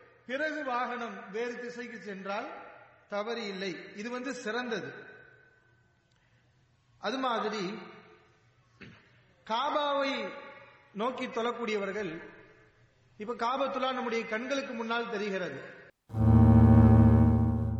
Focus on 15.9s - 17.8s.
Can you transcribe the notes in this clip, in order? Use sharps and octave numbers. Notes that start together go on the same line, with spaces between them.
D#2 A2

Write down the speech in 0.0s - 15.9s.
பிறகு வாகனம் வேறு திசைக்கு சென்றால் தவறு இல்லை இது வந்து சிறந்தது. அது மாதிரி காபாவை நோக்கி தொழக்கூடியவர்கள் இப்ப காபத்துல்லா நம்முடைய கண்களுக்கு முன்னால் தெரிகிறது.